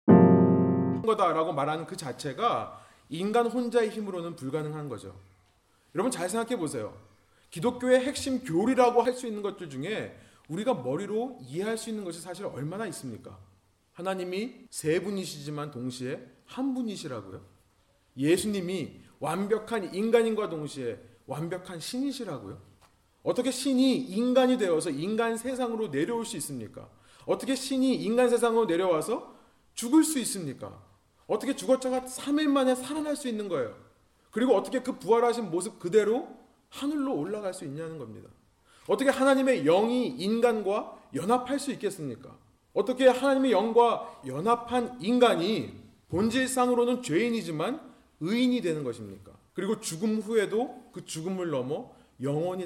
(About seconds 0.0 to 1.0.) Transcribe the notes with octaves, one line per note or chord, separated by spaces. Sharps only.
G#2 C3 F3 F#3 A#3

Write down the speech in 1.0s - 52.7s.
거다라고 말하는 그 자체가 인간 혼자의 힘으로는 불가능한 거죠. 여러분 잘 생각해 보세요. 기독교의 핵심 교리라고 할수 있는 것들 중에 우리가 머리로 이해할 수 있는 것이 사실 얼마나 있습니까? 하나님이 세 분이시지만 동시에 한 분이시라고요. 예수님이 완벽한 인간인과 동시에 완벽한 신이시라고요. 어떻게 신이 인간이 되어서 인간 세상으로 내려올 수 있습니까? 어떻게 신이 인간 세상으로 내려와서 죽을 수 있습니까? 어떻게 죽었자가 3일 만에 살아날 수 있는 거예요? 그리고 어떻게 그 부활하신 모습 그대로 하늘로 올라갈 수 있냐는 겁니다. 어떻게 하나님의 영이 인간과 연합할 수 있겠습니까? 어떻게 하나님의 영과 연합한 인간이 본질상으로는 죄인이지만 의인이 되는 것입니까? 그리고 죽음 후에도 그 죽음을 넘어 영원히